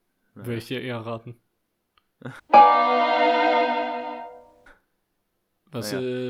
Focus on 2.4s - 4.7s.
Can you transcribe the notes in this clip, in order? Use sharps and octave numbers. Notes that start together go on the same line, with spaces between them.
B3 D#4 D5 F5 G#5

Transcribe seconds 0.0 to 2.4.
Würde ich dir eher raten.